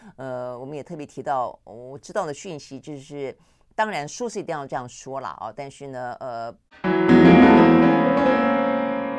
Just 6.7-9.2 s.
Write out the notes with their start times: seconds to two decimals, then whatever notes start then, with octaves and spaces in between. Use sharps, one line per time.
6.84 E3 F#3
7.08 E2 F#3 G#3
7.21 F2 G#3 A#3
7.35 E2
7.42 A3 B3
7.57 A#3 C4
7.82 B3 C#4
8.07 C4
8.17 C#4
8.26 A#3 C4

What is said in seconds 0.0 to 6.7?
呃，我们也特别提到，我知道的讯息就是，当然说是一定要这样说了啊，但是呢，呃，